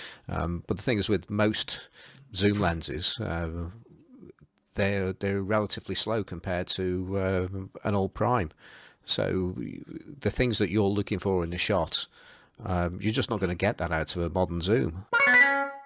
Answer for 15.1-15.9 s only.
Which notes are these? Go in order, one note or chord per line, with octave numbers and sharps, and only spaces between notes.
A#4
C#5
B3
B4
C#4